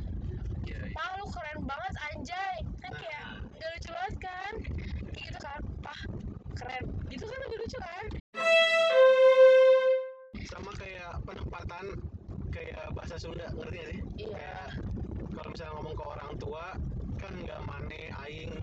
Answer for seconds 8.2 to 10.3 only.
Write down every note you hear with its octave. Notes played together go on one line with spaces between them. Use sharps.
E5
C5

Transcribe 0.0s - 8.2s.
Iya, iya. Wah lu keren banget anjay Kan kayak Nah. gak lucu banget kan Kayak gitu kan Pah keren Gitu kan lebih lucu kan